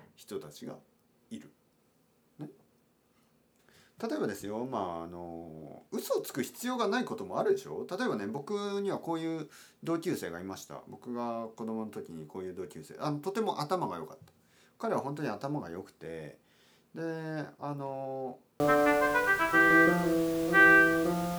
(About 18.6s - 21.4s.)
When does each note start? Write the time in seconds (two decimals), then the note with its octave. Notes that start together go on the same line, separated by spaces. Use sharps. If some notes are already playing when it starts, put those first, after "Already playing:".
Already playing: D3
18.68 C4
18.86 D4
19.01 C5
19.15 B4
19.27 G4
19.39 E4
19.53 E3 G4
19.70 E3
19.87 F3
20.04 E3
20.49 F3
20.54 E3 G4
21.05 F3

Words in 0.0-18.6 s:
人たちがいる。例えばですよまああの嘘をつく必要がないこともあるでしょ？例えばね僕にはこういう同級生がいました。僕が子供の時にこういう同級生。あのとても頭が良かった。彼は本当に頭が良くてであの